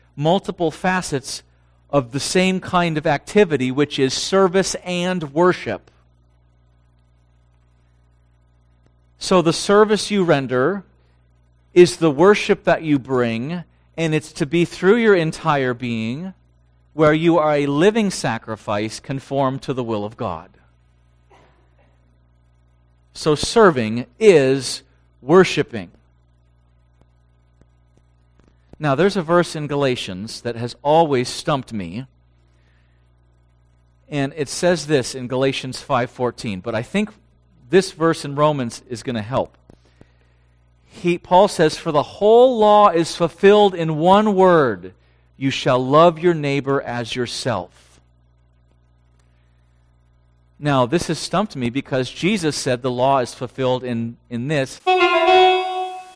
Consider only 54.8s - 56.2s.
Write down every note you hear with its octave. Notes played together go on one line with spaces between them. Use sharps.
F#4
F4
E4
F#4